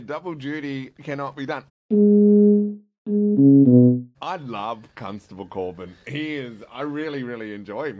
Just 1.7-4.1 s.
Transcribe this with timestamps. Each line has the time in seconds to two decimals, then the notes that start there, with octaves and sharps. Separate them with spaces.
1.92 G#3
3.07 G#3
3.37 C#3
3.66 B2